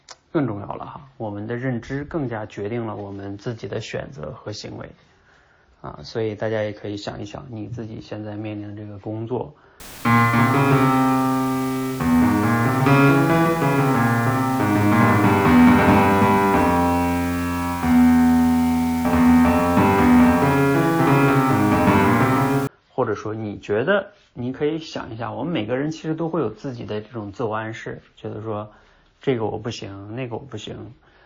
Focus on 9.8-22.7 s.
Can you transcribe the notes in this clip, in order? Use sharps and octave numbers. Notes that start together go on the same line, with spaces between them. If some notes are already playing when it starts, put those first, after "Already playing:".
A#2
A#2
C3
C#3
C3
E2
G#2
A#2
C3
C3
C#3
E3
E3
E3
C#3
C3
A#2
C3
G#2
G#2
A#2
G2
G#2
G2
E2
G2
F2
G2
G2
F2
E2
F2
E2
F2
G2
E2
F2
C#3
E3
C3
C#3
C3
G#2
F2
G2
A#2
C3
C#3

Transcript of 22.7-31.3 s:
或者说你觉得你可以想一下，我们每个人其实都会有自己的这种自我暗示，觉得说这个我不行，那个我不行。